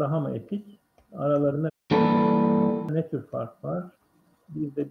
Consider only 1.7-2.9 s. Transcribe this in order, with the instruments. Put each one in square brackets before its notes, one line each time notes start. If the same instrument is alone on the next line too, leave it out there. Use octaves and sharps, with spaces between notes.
[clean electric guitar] E3 G3 A#3 A4 B4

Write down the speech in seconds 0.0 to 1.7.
daha mı etik? Aralarında